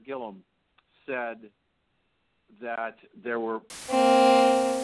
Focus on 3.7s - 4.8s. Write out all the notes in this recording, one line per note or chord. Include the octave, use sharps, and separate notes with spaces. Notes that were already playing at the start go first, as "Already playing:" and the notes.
A#3 C4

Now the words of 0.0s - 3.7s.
Gillum said that there were